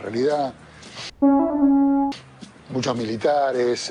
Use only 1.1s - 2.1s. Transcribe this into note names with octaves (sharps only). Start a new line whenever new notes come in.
C#4
E4
D4
C#4